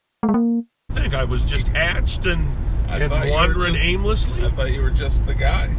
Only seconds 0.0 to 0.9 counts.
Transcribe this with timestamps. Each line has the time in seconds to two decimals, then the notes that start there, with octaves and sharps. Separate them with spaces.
0.23 A3
0.29 G#3
0.34 A#3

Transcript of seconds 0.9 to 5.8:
think? I was just hatched and I and thought you were wandering just- aimlessly. I thought you were just the guy.